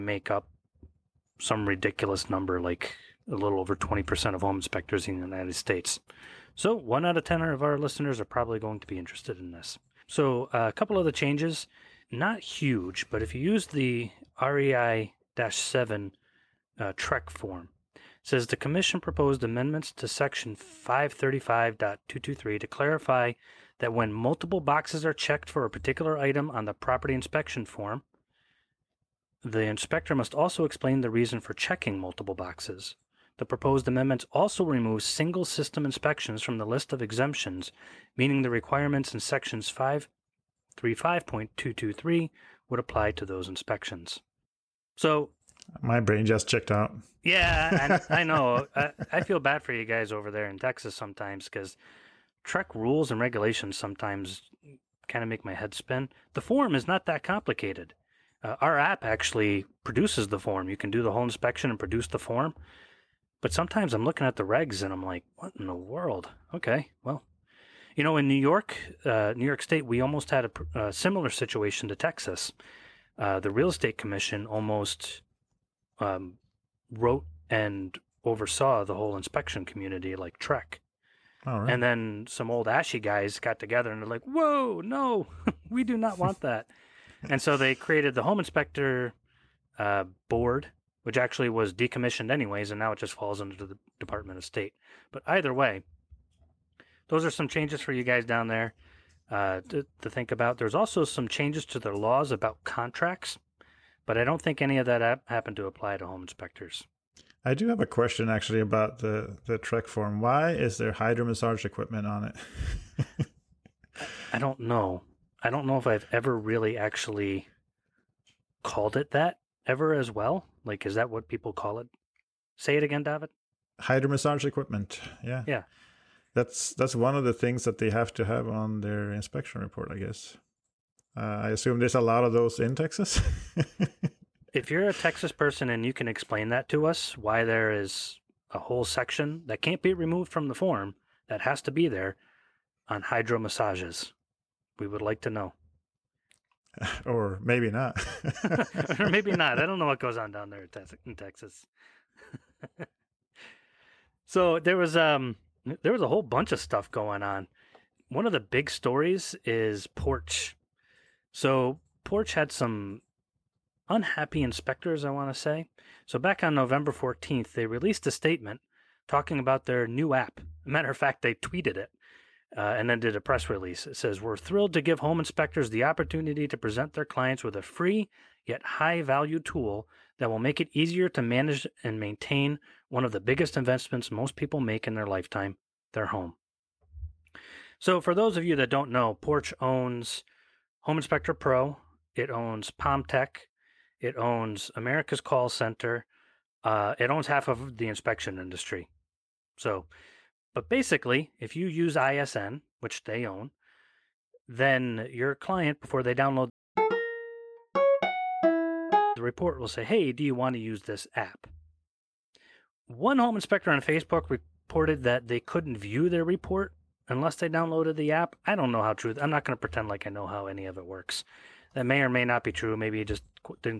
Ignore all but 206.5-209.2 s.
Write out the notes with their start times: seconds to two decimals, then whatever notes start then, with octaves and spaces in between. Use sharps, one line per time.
206.77 A4
206.90 A#4
207.75 C#5
208.02 F#5
208.43 E4
208.92 G#4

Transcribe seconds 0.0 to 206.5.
of make up some ridiculous number, like a little over 20% of home inspectors in the United States. So, one out of 10 of our listeners are probably going to be interested in this. So, uh, a couple of the changes, not huge, but if you use the REI 7 uh, TREC form, says the Commission proposed amendments to Section 535.223 to clarify that when multiple boxes are checked for a particular item on the property inspection form, the inspector must also explain the reason for checking multiple boxes. The proposed amendments also remove single system inspections from the list of exemptions, meaning the requirements in sections 535.223 would apply to those inspections. So, My brain just checked out. yeah, I, I know. I, I feel bad for you guys over there in Texas sometimes because TREC rules and regulations sometimes kind of make my head spin. The form is not that complicated. Uh, our app actually produces the form. You can do the whole inspection and produce the form. But sometimes I'm looking at the regs and I'm like, what in the world? Okay, well, you know, in New York, uh, New York State, we almost had a, pr- a similar situation to Texas. Uh, the real estate commission almost um, wrote and oversaw the whole inspection community like TREC. All right. And then some old ASHI guys got together and they're like, whoa, no, we do not want that. and so they created the home inspector uh, board, which actually was decommissioned anyways, and now it just falls under the Department of State. But either way, those are some changes for you guys down there uh, to, to think about. There's also some changes to their laws about contracts, but I don't think any of that ap- happened to apply to home inspectors. I do have a question actually about the, the TREC form. Why is there hydro massage equipment on it? I don't know. I don't know if I've ever really actually called it that ever as well. Like, is that what people call it? Say it again, David. hydro massage equipment. Yeah. Yeah. That's that's one of the things that they have to have on their inspection report, I guess. Uh, I assume there's a lot of those in Texas. If you're a Texas person and you can explain that to us, why there is a whole section that can't be removed from the form that has to be there on hydro massages, we would like to know. or maybe not. or maybe not. I don't know what goes on down there in in Texas. so there was um there was a whole bunch of stuff going on. One of the big stories is Porch. So Porch had some unhappy inspectors, I want to say. So back on November 14th, they released a statement talking about their new app. Matter of fact, they tweeted it uh, and then did a press release. It says, We're thrilled to give home inspectors the opportunity to present their clients with a free yet high value tool that will make it easier to manage and maintain one of the biggest investments most people make in their lifetime their home. So, for those of you that don't know, Porch owns Home Inspector Pro, it owns PalmTech, it owns America's Call Center, uh, it owns half of the inspection industry. So, but basically, if you use ISN, which they own, then your client, before they download